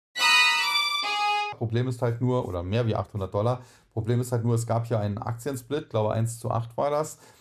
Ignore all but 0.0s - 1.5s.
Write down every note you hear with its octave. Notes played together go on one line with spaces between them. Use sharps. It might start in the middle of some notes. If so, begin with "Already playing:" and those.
A#5 B5 D#6 E6 F#6 B6
D6
G#4